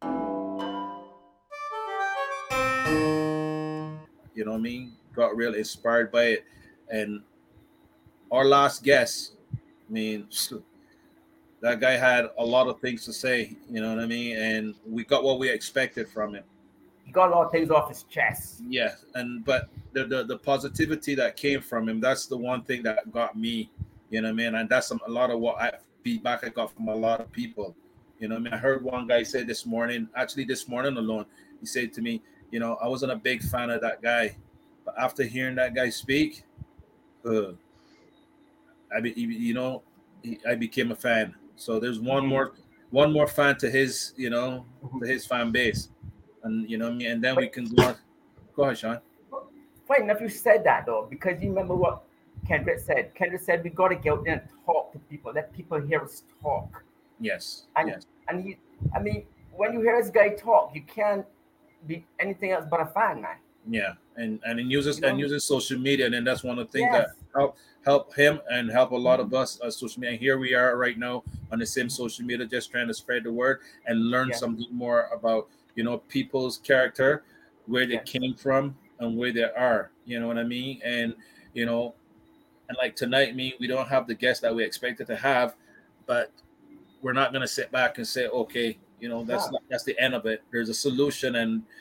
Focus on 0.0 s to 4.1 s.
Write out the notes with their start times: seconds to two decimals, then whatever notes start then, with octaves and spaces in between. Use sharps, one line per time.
0.02 F1 E3
0.17 G2
0.59 F3 B5
1.51 D5
1.72 A4
1.87 G4
1.99 G5
2.16 C#5
2.31 D6
2.51 C4
2.85 D#3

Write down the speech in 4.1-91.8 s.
you know, what I mean, got really inspired by it. And our last guest, I mean, that guy had a lot of things to say, you know what I mean, and we got what we expected from him. He got a lot of things off his chest. Yeah, and but the, the the positivity that came from him, that's the one thing that got me, you know what I mean, and that's some, a lot of what I feedback I got from a lot of people. You know, what I mean, I heard one guy say this morning, actually this morning alone, he said to me, you know, I wasn't a big fan of that guy, but after hearing that guy speak, uh, I be, you know, he, I became a fan. So there's one Mhm. more, one more fan to his, you know, to his fan base, and you know, what I mean, and then we can go on. Go ahead, Sean. Funny enough, you said that though, because you remember what Kendrick said. Kendrick said we got to go out there and talk to people, let people hear us talk. Yes. And yes. and he, I mean, when you hear this guy talk, you can't be anything else but a fan, man. Yeah. And and it uses You know? and uses social media, and then that's one of the things Yes. that help help him and help a lot of us uh, social media. And here we are right now on the same social media, just trying to spread the word and learn something more about you know people's character, where they Yes. came from, and where they are. You know what I mean? And you know, and like tonight, me, we don't have the guest that we expected to have, but we're not gonna sit back and say, okay, you know, that's Yeah. not, that's the end of it. There's a solution, and